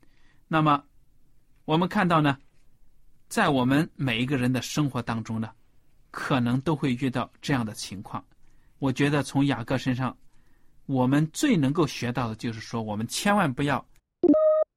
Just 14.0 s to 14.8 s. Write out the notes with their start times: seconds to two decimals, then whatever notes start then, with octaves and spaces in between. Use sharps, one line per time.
14.23 F4
14.29 D4
14.34 D#5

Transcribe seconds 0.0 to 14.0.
那么，我们看到呢，在我们每一个人的生活当中呢，可能都会遇到这样的情况。我觉得从雅各身上，我们最能够学到的就是说，我们千万不要